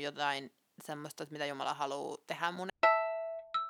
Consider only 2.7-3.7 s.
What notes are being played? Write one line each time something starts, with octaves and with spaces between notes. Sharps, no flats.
E5 A5 E6
E6